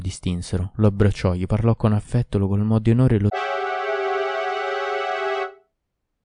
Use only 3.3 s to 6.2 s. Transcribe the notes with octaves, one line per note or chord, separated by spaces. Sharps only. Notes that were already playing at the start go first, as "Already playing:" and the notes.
G4 G#4 C#5 E5 F#5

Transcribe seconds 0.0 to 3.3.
distinsero, lo abbracciò, gli parlò con affetto, lo colmò di onore e lo